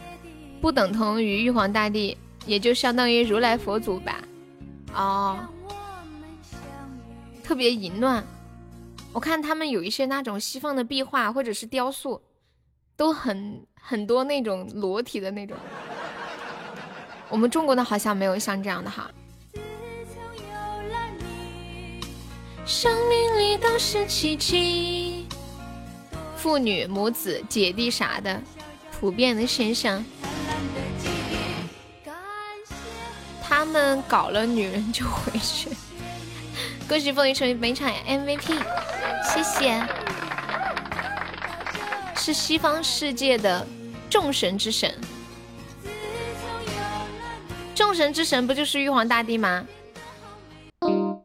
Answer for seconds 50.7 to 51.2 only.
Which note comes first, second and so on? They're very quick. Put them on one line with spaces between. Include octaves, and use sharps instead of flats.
F4 D#4 G3